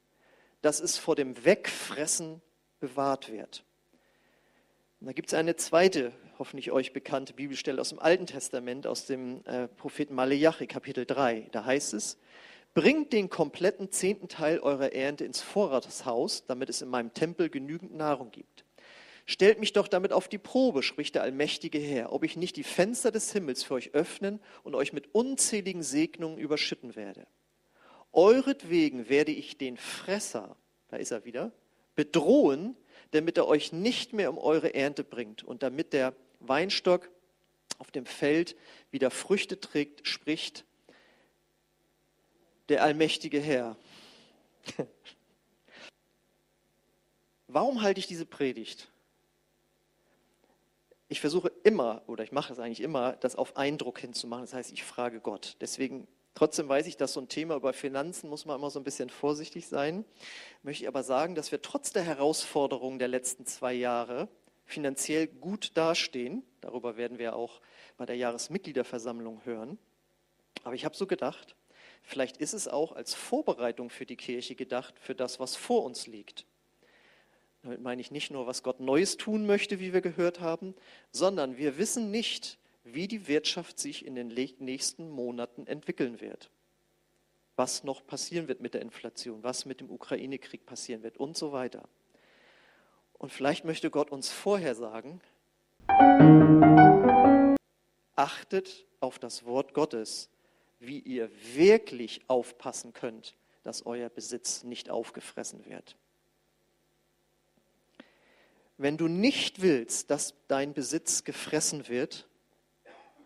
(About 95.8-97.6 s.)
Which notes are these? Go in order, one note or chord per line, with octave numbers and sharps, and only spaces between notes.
G5
C#4 F#5
D#3
D#3
D#3 F5
F#5
G3
B3
G5
C#4